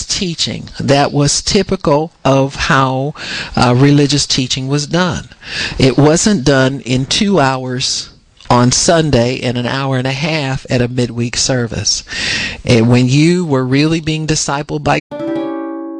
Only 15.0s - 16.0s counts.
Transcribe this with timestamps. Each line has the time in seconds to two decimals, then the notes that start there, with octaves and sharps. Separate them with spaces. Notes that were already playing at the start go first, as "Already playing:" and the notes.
15.11 D4
15.19 E4
15.27 G4
15.35 C#4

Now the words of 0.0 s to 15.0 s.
teaching. That was typical of how religious teaching was done. It wasn't done in two hours on Sunday in an hour and a half at a midweek service. And when you were really being discipled by